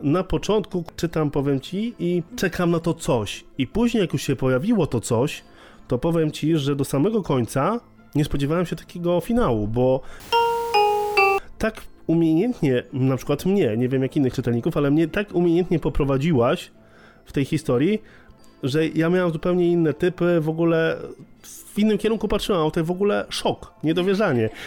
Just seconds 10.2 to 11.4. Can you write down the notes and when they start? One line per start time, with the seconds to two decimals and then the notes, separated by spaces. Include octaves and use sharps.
10.32 A#4 A#5
10.74 G#4 G#5
11.17 G4 G5